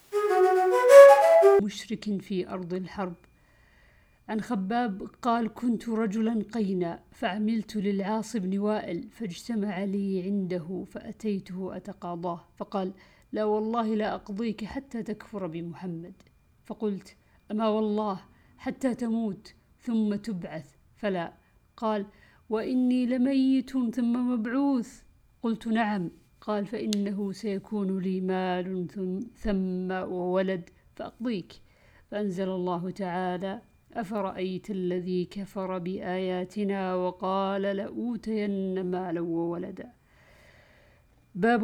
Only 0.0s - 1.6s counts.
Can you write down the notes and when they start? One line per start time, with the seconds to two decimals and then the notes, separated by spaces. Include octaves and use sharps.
0.13 G#4
0.29 F#4
0.43 F#4
0.55 F#4
0.71 B4
0.88 C#5
1.09 G#5
1.21 E5
1.42 G4